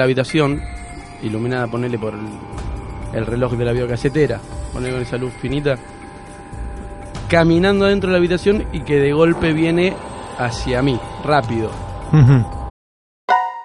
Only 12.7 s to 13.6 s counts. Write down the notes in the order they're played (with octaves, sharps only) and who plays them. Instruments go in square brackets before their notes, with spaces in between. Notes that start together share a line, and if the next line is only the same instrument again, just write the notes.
[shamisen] C5 F#5 [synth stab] A#5 B5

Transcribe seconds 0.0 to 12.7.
habitación, iluminada, ponele por el, el reloj de la videocasetera, ponele con esa luz finita, caminando dentro de la habitación y que de golpe viene hacia mí, rápido.